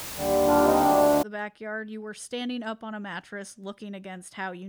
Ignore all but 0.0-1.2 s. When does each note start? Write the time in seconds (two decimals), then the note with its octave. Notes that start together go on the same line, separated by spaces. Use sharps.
0.13 D#2 D3 G3
0.47 D4 F4
0.64 C4 D#4
0.81 D2 D3 A3 D4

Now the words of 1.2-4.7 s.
the backyard, you were standing up on a mattress looking against how you